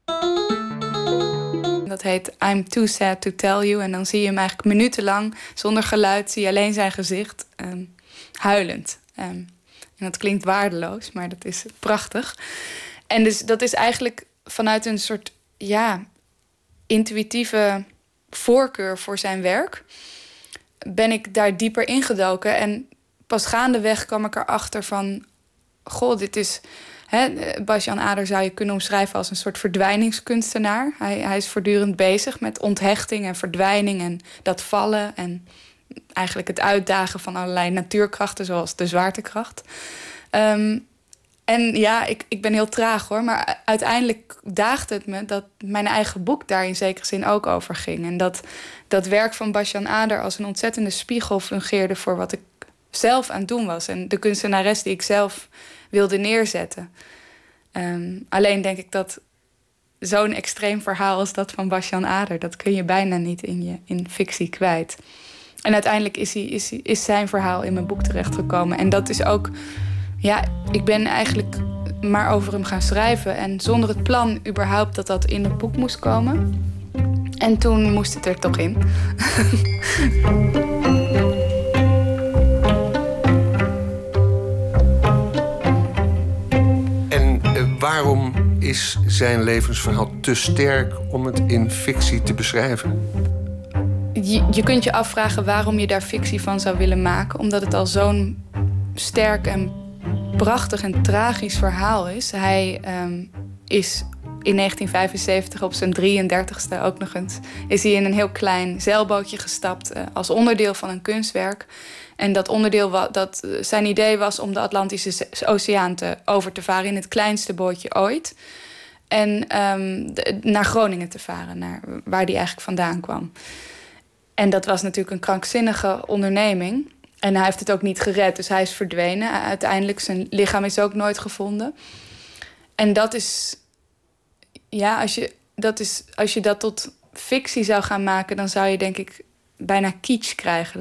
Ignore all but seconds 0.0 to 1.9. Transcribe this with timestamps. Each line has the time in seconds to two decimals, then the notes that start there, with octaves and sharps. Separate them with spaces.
0.08 E4
0.22 F4
0.37 G#4
0.49 A3 A4
0.70 D3
0.82 A4
0.91 A3 G#4
1.07 F4
1.12 B4
1.20 G#4
1.33 D3
1.53 E4
1.64 F4